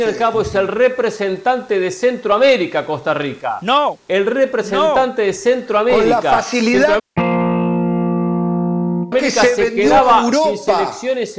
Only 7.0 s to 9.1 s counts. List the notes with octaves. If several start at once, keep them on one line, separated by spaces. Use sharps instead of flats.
F3 A#3 C5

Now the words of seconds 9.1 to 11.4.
que se, vendió quedaba a Europa. sin selecciones